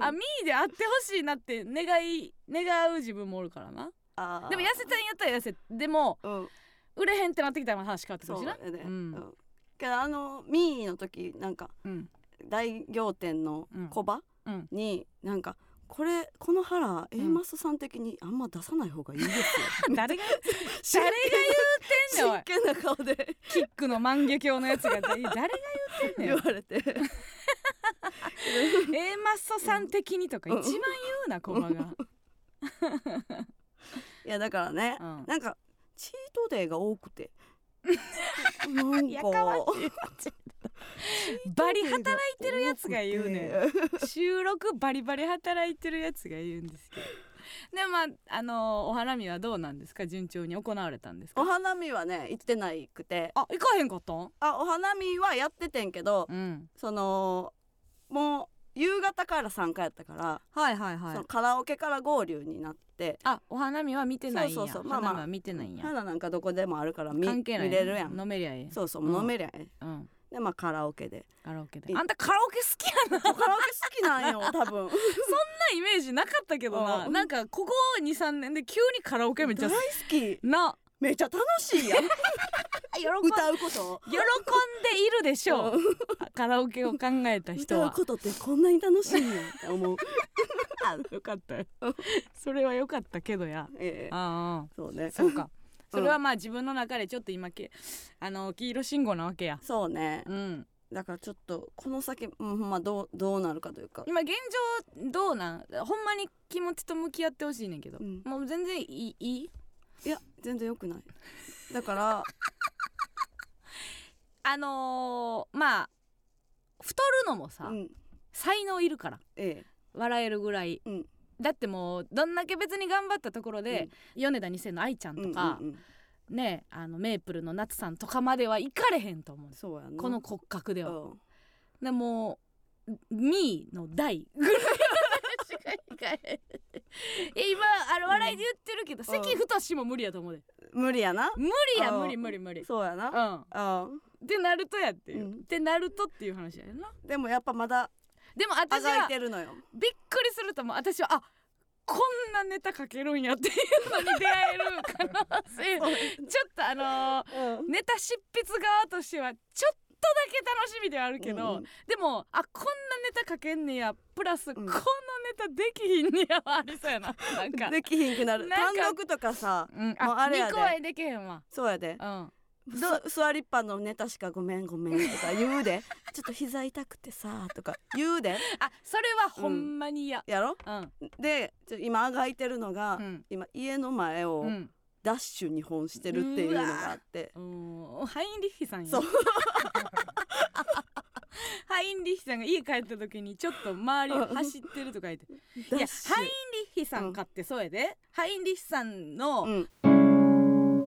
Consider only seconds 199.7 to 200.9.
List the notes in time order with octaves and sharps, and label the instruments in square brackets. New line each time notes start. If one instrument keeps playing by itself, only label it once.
[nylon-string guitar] C#3 G3 G#3 C#4 E4